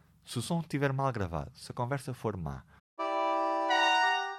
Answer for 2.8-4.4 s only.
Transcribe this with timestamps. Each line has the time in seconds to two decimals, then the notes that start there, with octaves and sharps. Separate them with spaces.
2.99 E4 G4 D5
3.70 F#5 A#5
4.03 G4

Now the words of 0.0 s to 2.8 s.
se o som estiver mal gravado, se a conversa for má,